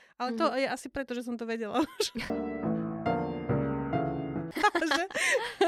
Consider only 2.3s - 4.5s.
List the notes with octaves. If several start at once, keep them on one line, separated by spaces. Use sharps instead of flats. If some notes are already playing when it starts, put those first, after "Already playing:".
Already playing: D2 D3 G3 A#3 E5
A1 A2 E3
E2 D3 F3 A#3 F5
C#2 C#3 G3 A#3
D2 C#3 E3 A3 F5
E3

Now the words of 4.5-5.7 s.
že...